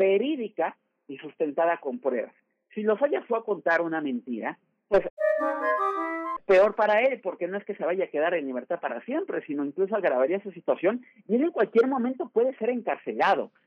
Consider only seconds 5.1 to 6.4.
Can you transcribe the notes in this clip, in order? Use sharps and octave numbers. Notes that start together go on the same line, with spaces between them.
D5 D#5
C#4 D#4 D6
B4 D#5 C6 G#6
G4 D6 D#6
E4
C6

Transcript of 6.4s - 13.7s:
peor para él, porque no es que se vaya a quedar en libertad para siempre, sino incluso agravaría su situación y él en cualquier momento puede ser encarcelado.